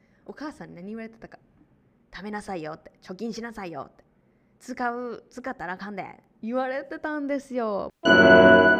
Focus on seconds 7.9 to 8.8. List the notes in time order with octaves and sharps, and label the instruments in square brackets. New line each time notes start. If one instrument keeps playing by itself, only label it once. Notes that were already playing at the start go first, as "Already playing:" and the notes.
[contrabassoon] D#1 [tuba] F#2 [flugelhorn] E4 [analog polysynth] F#6